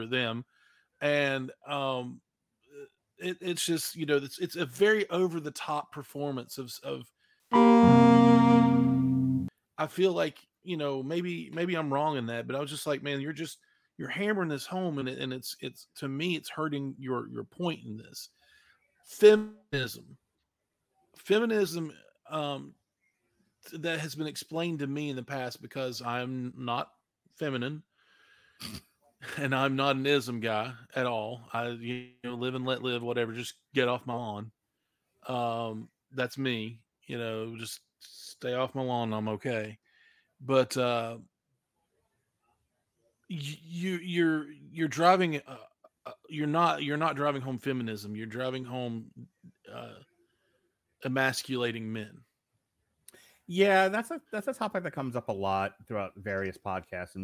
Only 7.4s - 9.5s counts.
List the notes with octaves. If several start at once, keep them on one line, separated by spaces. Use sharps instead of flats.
A#3 G4 B5
F#2 C3